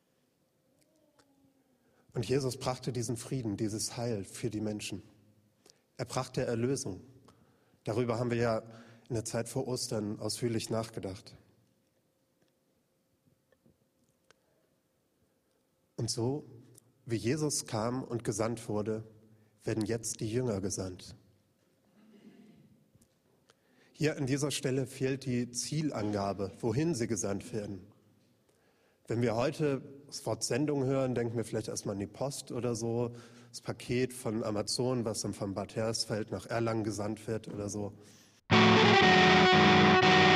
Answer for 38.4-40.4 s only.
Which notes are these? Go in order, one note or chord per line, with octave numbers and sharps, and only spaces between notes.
A2 F3 A3 F#4
A4
G#4
G4
F2 D3 F3 G#3 F#4
F#2 D#3 G#3
F#2 D#3 G3 F#4